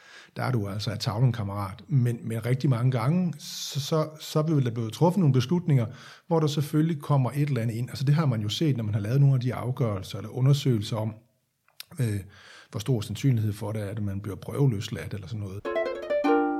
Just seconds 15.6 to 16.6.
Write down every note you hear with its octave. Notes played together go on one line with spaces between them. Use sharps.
F4 A4 C#5
E5
C5
C#5
D#5
D5
D4 F4 A#4 G5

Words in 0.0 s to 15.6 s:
der er du altså af tavlen, kammerat. Men, men rigtig mange gange, så, så, så vil der blive truffet nogle beslutninger, hvor der selvfølgelig kommer et eller andet ind. Altså det har man jo set, når man har lavet nogle af de afgørelser eller undersøgelser om, øh, hvor stor sandsynlighed for det er, at man bliver prøveløsladt eller sådan noget.